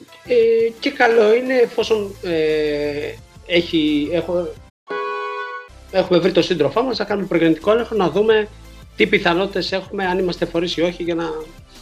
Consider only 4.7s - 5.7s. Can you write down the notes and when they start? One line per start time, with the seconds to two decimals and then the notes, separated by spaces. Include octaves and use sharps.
4.90 G#4 B4 C#6